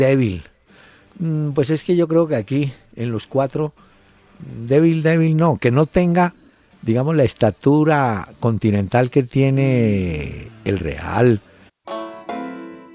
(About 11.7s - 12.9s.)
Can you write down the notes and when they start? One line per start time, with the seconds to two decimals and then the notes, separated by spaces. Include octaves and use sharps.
11.87 F#3 G#3 A3 E4
12.29 F#3 A3 C4 E4 B4 F5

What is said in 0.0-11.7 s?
débil. Mm, pues es que yo creo que aquí, en los cuatro, débil, débil no, que no tenga, digamos, la estatura continental que tiene el Real